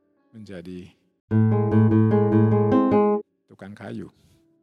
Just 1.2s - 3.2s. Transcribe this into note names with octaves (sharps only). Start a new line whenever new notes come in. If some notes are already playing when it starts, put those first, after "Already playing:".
A2
G#3
A2
A2
G#3
A2
G#3
C4
G#3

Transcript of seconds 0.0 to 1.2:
menjadi